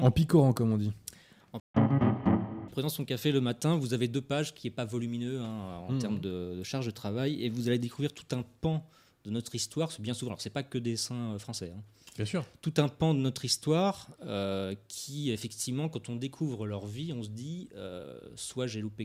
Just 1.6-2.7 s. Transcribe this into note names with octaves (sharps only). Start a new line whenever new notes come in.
A2 C#3
C#3
G#2 B2
F#2 A2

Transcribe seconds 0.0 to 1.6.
En, en picorant, comme on dit. en